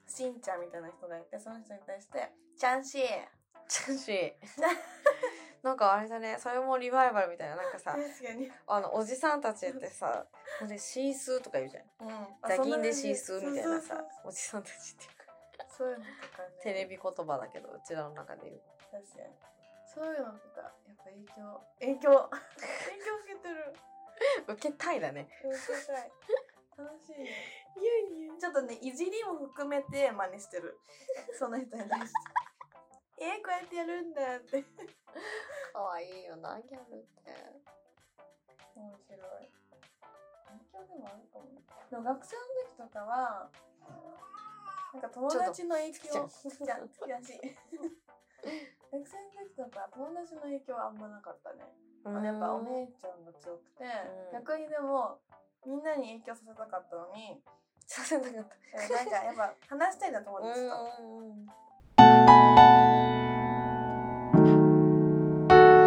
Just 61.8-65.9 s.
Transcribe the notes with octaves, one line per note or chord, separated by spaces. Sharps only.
B2 A3 F#5 A5
G#5 B5
F#5 A5
D#3 F#3 A3
F#4 A4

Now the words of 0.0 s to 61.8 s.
しんちゃんみたいな人がいて、その人に対して、ちゃんしー。チャンシー。なんかあれだね、それもリバイバルみたいな。なんかさ、確かに。あの、おじさんたちってさ、あれ、シースーとか言うじゃん。うん。ザギンでシースーみたいなさおじさんたちっていうか、そういうのとかね。テレビ言葉だけど、うちらの中で言う。確かに。そういうのとか、やっぱ影響、影響、影響受けてる。受けたいだね。受けたい。楽しいね。いやいや。ちょっとね、いじりも含めて真似してる。その人に対して。えー、こうやってやるんだって。かわいいよな、ギャルって。面白い。影響でもあるかもね。でも学生の時とかは、なんか友達の影響、じゃん、好きだし。学生の時とか友達の影響はあんまなかったね。やっぱお姉ちゃんが強くて、うん逆にでも、みんなに影響させたかったのに、させなかった。えなんかやっぱ話したいな友達と。